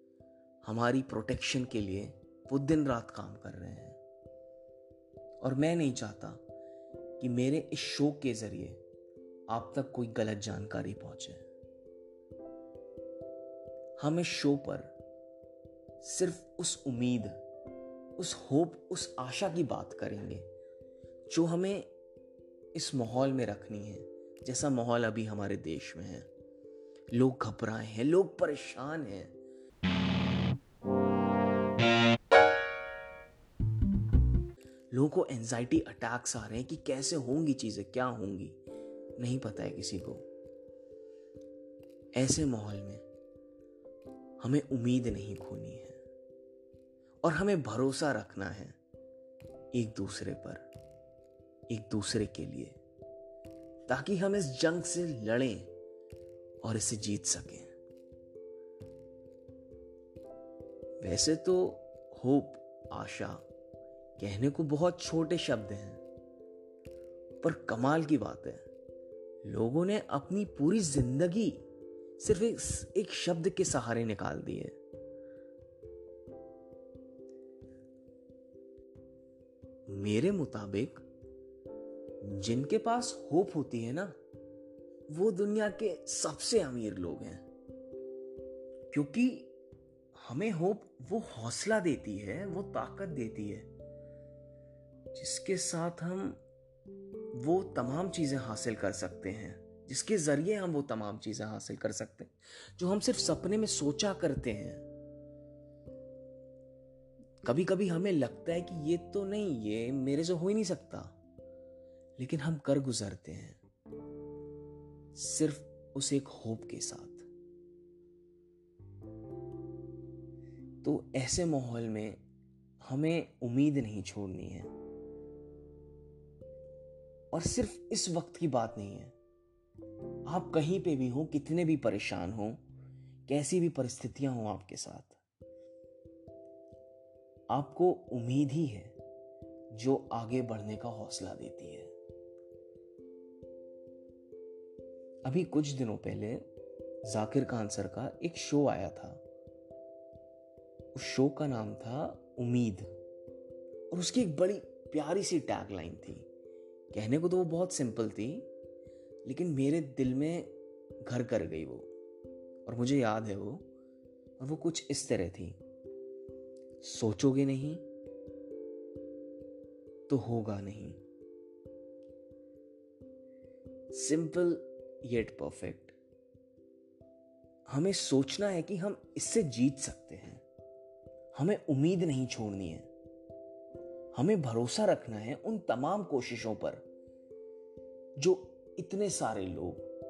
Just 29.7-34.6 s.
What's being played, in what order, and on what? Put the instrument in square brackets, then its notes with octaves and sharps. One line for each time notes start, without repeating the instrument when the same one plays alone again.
[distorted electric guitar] F#2 C3
[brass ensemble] G2 C3 A#3
[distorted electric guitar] A#2 F5
[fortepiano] A#4 C#5 D#5 F#5 G#5
[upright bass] A2
G3
A2
B1 B2
F4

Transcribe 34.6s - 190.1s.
लोगों को एंजाइटी अटैक्स आ रहे हैं कि कैसे होंगी चीज़ें, क्या होंगी? नहीं पता है किसी को। ऐसे माहौल में हमें उम्मीद नहीं खोनी है और हमें भरोसा रखना है एक दूसरे पर, एक दूसरे के लिए, ताकि हम इस जंग से लड़ें। और इसे जीत सकें। वैसे तो होप आशा कहने को बहुत छोटे शब्द हैं पर कमाल की बात है। लोगों ने अपनी पूरी ज़िंदगी सिर्फ़ एक, एक शब्द के सहारे निकाल दिए। मेरे मुताबिक जिनके पास होप होती है ना वो दुनिया के सबसे अमीर लोग हैं। क्योंकि हमें होप वो हौसला देती है, वो ताकत देती है, जिसके साथ हम वो तमाम चीज़ें हासिल कर सकते हैं, जिसके ज़रिए हम वो तमाम चीज़ें हासिल कर सकते हैं, जो हम सिर्फ़ सपने में सोचा करते हैं। कभी कभी हमें लगता है कि ये तो नहीं, ये मेरे से हो ही नहीं सकता, लेकिन हम कर गुजरते हैं। सिर्फ़ उस एक होप के साथ। तो ऐसे माहौल में हमें उम्मीद नहीं छोड़नी है। और सिर्फ़ इस वक्त की बात नहीं है। आप कहीं पे भी हो, कितने भी परेशान हो, कैसी भी परिस्थितियाँ हो आपके साथ, आपको उम्मीद ही है जो आगे बढ़ने का हौसला देती है। अभी कुछ दिनों पहले जाकिर खान सर का एक शो आया था। उस शो का नाम था उम्मीद। और उसकी एक बड़ी प्यारी सी टैग लाइन थी। कहने को तो वो बहुत सिंपल थी, लेकिन मेरे दिल में घर कर गई वो। और मुझे याद है वो, और वो कुछ इस तरह थी। सोचोगे नहीं तो होगा नहीं। सिंपल येट परफेक्ट हमें सोचना है कि हम इससे जीत सकते हैं। हमें उम्मीद नहीं छोड़नी है। हमें भरोसा रखना है उन तमाम कोशिशों पर, जो इतने सारे लोग